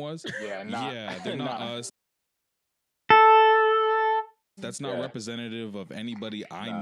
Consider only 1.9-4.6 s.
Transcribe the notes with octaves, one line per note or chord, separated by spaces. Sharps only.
A4